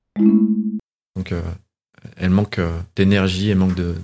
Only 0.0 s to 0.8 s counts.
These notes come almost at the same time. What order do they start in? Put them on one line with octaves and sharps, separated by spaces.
G#3 E4 A3 C#4 B3